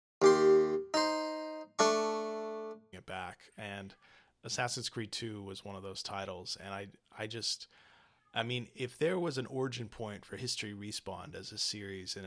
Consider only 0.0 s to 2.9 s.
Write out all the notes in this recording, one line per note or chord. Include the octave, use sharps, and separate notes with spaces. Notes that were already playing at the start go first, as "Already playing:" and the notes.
D#2 G4 C6
D#4 C5
A3 D4 C#6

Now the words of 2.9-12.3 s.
it back. And Assassin's Creed 2 was one of those titles and I I just I mean, if there was an origin point for History Respawned as a series and